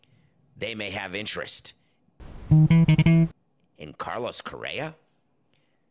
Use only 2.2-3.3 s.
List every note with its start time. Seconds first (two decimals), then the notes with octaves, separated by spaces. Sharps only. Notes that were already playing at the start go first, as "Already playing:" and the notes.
2.51 D#3
2.70 E3
2.88 D#3
2.98 D#3
3.06 E3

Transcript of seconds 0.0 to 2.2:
they may have interest